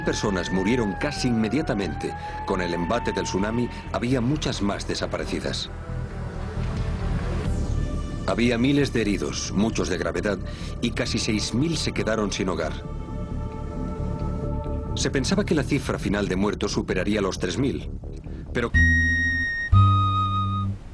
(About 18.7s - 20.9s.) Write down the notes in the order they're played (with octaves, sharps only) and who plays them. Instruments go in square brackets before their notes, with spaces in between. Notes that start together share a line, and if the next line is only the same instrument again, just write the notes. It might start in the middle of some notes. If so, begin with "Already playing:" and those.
[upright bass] E2 C4 [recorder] A#6
[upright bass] G2 [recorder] D#6